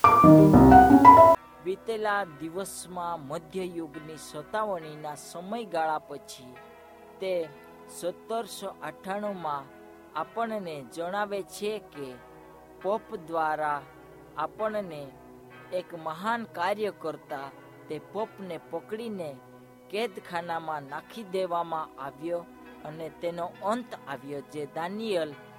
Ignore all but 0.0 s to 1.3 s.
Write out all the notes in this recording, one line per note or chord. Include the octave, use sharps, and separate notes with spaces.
D6
D#3
G3
C2
F#5
C#4
B5
E5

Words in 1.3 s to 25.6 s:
વીતેલા દિવસમાં મધ્યયુગની સતાવણીના સમયગાળા પછી તે સત્તરસો અઠ્ઠાણુંમાં આપણને જણાવે છે કે પોપ દ્વારા આપણને એક મહાન કાર્ય કરતા તે પોપને પકડીને કેદખાનામાં નાખી દેવામાં આવ્યો અને તેનો અંત આવ્યો જે દાનિયલ